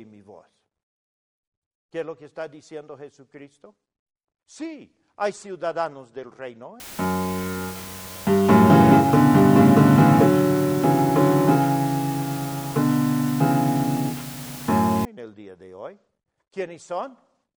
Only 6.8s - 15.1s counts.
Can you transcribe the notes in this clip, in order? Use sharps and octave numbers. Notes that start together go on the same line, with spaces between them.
F#2
G2
F#2 A2
C#3 E3
C#3 E3
B2 D3
G2 B2
A2 C#3
B2 D3
C#3 E3
D3 F#3
C#3 E3
D3 F#3
C#3 E3
B2 D3
C#3 E3
F#2 A2